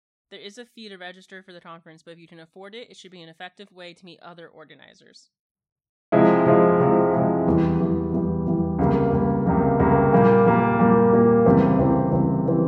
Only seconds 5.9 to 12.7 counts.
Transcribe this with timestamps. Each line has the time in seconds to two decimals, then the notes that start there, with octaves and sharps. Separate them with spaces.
6.12 C3 F3 G#3 E4
6.46 C3 F3 G#3 E4
6.80 C3 F3 G#3 E4
7.12 C3 F3 G#3 E4
7.46 E2 E3 G3
7.79 E2 E3 G3
8.13 E2 E3 G3
8.46 E2 E3 G3
8.79 C#2 C3 G3 A#3
9.12 C#2 C3 G3 A#3
9.46 C#2 C3 G3 A#3
9.80 C#2 C3 G3 A#3
10.12 A#2 G3 A#3
10.45 A#2 G3 A#3
10.79 A#2 G3 A#3
11.12 A#2 G3 A#3
11.45 C#2 C3 E3 G3 C4
11.78 C#2 C3 E3 G3 C4
12.12 C#2 C3 E3 G3 C4
12.46 C3 E3 G3 C4